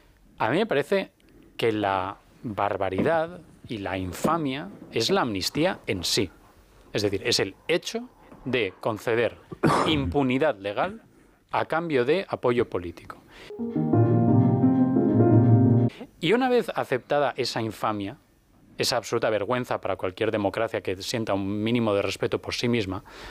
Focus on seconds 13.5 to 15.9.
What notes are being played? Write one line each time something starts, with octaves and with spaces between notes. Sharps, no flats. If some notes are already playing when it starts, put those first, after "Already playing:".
Already playing: G#4
A#3
D#3
A#2 F4
F3
C3 D#4
C4
C4
C4
G#3 F4
D#4
A#2
F4
C3 D#4
C3
A#2